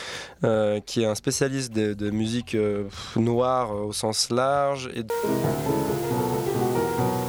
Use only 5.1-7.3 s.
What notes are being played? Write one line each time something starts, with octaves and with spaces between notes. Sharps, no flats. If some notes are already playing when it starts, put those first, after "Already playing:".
Already playing: A#4
C3 E3 G#3
D2 A#4
C#3 E3 G#3 A4
C#2 G#4
A#4
B2 F#3
A4
C#2 A4
G4
B2 G#3
F#4
E2 A#4
B2 F#3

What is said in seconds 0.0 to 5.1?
euh, qui est un spécialiste de, musique euh, noire euh, au sens large et de